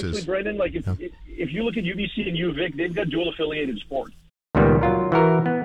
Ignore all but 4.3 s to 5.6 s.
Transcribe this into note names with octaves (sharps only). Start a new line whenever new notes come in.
C#2 A#2 D#3 G3 B3
F#3 F4 A#4
E3 F#4 A#4
B3